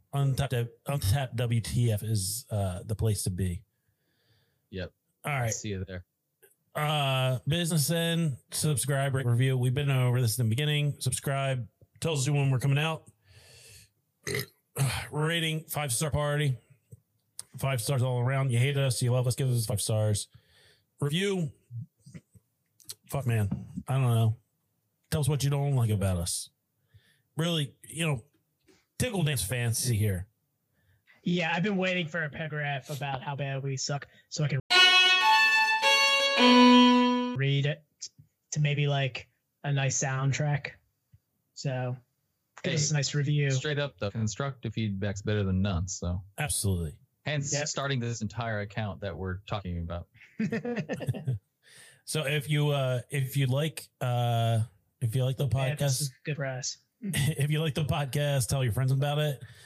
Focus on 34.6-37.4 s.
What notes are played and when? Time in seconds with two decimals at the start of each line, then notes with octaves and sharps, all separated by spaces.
34.71 F#4
35.20 A5
35.82 C#5
36.37 B3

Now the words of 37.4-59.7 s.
read it to maybe like a nice soundtrack. So give Hey, us a nice review. Straight up, the constructive feedback's better than none. So Absolutely. hence Yep. starting this entire account that we're talking about. So if you uh if you like uh if you like the Yeah, podcast, is good for us. if you like the podcast, tell your friends about it.